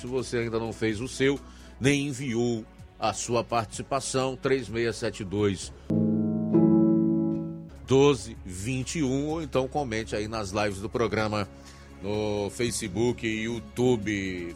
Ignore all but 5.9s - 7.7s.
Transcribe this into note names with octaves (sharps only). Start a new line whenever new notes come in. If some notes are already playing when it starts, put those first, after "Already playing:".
Already playing: G#2 E3 A3
F#2 E3 A3 C#4 E4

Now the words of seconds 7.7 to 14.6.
1221, ou então comente aí nas lives do programa no Facebook e YouTube.